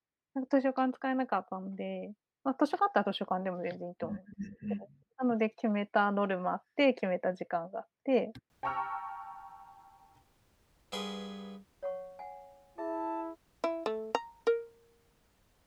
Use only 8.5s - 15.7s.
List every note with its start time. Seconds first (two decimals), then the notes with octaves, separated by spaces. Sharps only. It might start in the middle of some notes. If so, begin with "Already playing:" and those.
8.63 G5 A5 A#5 C#6 E6 F6
10.92 G2 B3 G#4 A#4 G#5 C6
11.83 C#5 F#5 C#6
12.19 F#5 G#5
12.78 E4 G#4 E5 A5
13.64 E4
13.86 A3
14.15 A#5
14.47 A#4